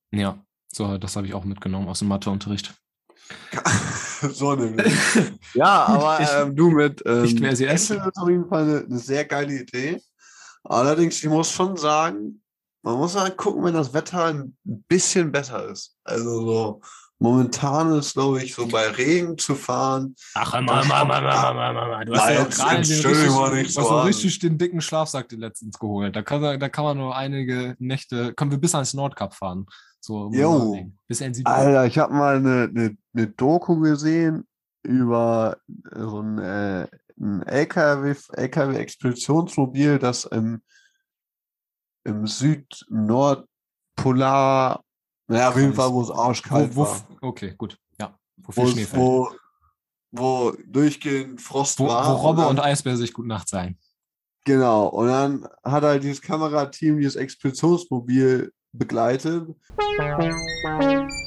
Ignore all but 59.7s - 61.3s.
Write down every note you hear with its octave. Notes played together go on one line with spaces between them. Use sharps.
G#4
D3
E3
C7
A#6
D#3
C#4
D7